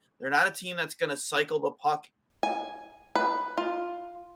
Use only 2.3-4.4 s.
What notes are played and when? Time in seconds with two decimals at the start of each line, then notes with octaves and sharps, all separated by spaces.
2.43 G#5
3.15 B4
3.58 F4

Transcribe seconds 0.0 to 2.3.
They're not a team that's going to cycle the puck,